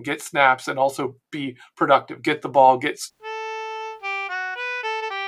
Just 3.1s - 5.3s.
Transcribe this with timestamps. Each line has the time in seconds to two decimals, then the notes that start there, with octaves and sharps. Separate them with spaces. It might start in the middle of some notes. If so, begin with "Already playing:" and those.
3.23 A4
4.02 G4
4.29 F#4
4.56 B4
4.83 A4
5.02 A4
5.10 G4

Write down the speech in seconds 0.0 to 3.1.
get snaps and also be productive, get the ball, get